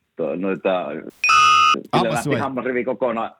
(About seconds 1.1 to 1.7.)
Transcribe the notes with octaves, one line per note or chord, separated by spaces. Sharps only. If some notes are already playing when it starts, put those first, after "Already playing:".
D#7
D#6 E6 F#6 E7